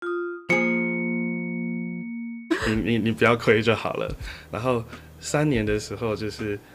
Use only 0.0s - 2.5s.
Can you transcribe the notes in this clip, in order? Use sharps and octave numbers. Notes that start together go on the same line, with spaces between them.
F4 D#6
F3 A#3 G#4 C#7